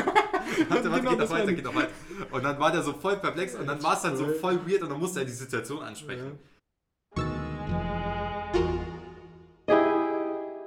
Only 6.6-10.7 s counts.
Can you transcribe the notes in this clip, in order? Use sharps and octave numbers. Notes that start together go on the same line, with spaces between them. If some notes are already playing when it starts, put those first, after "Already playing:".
D2 B2 D#3 G#3 C#6 E6 A6
F1 F2 E3
G1 E2 F4 F#4 A#4
E4 G4 G#4 D#5